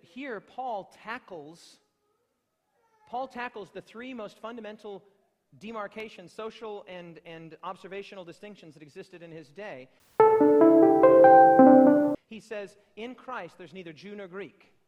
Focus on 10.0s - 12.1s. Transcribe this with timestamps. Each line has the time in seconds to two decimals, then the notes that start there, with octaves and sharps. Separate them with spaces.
10.20 A4
10.41 D4
10.61 E4
10.83 G4
11.03 C5
11.24 G5
11.59 C4
11.67 D4
11.87 D4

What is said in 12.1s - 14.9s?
He says, In Christ, there's neither Jew nor Greek.